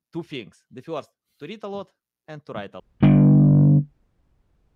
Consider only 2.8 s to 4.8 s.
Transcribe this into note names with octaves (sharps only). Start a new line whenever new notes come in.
D3 G3 B3 D4